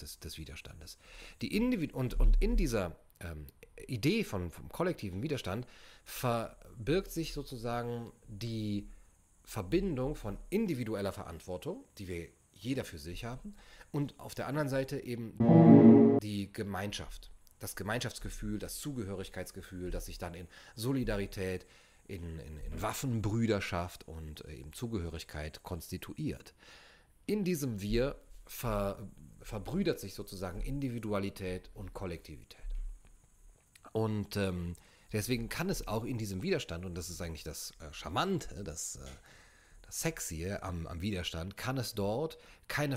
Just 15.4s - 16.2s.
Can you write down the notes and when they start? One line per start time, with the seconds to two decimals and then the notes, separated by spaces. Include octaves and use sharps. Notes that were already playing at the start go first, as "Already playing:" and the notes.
Already playing: A#2
15.48 E3
15.68 C#3
15.89 C#3